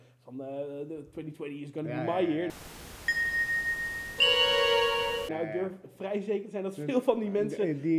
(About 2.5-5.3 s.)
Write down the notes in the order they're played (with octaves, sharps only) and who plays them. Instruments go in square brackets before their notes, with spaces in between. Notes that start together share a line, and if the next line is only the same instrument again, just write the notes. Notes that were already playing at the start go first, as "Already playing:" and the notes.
[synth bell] A#6
[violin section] A#4 B4 C#5 [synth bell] F7 F#7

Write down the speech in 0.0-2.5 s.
van de 2020 is gonna Ja, be my year.